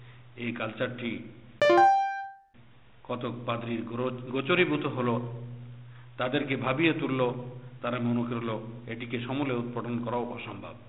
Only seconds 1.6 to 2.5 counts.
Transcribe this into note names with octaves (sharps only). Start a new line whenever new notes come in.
D5
F4
G5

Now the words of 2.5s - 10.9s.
কতক পাদ্রির গোচরীভূত হল, তাদেরকে ভাবিয়ে তুলল তারা মনে করল এটিকে সমূলে উৎপাদন করাও অসম্ভব।